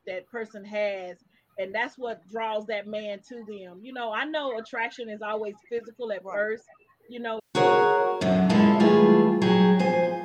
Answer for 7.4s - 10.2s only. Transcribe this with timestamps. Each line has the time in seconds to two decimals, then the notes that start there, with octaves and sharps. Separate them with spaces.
7.55 F#4 G#4 A#4 C#5 F#5
8.21 F#2 D3
8.49 G#3 A#3 C#4 E4 F4 A4
8.80 E3 G3 A3 F4 G#4 B4
9.42 F#3 G4 G#4
9.79 F3 C5 G#5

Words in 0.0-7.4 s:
that person has. And that's what draws that man to them. You know, I know attraction is always physical at first. You know,